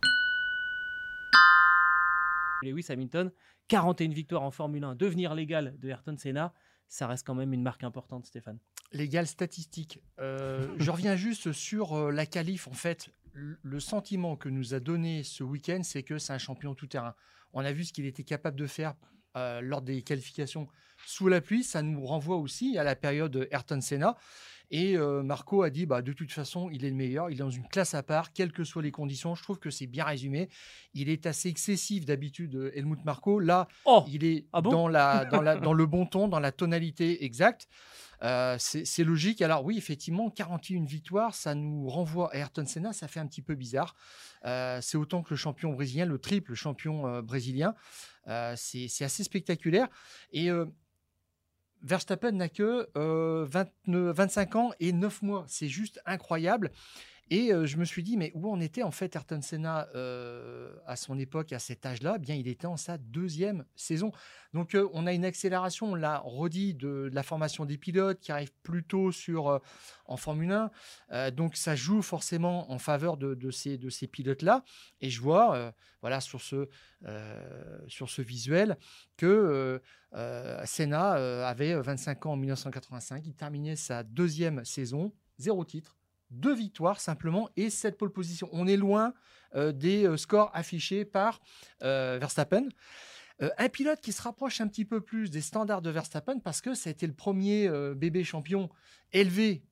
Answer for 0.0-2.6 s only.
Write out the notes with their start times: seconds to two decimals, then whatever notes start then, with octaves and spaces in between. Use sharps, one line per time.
0.03 F#6 F#7
1.33 C6 D#6 F6 G6 A6